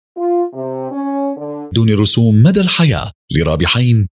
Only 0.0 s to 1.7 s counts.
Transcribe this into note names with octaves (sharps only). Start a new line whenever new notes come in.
F4
C3
C#4
D3